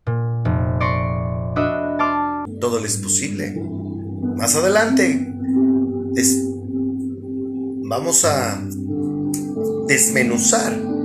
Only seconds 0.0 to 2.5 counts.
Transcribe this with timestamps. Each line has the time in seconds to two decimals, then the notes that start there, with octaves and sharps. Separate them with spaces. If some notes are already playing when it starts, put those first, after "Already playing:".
0.07 A#2
0.45 F1
0.80 D5 C6 C#6 A#6 D7
1.56 D4 F#4 D#5 E5 B5
1.99 A5 C6 D6 F6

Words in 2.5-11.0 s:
todo le es posible. Más adelante, es, vamos a desmenuzar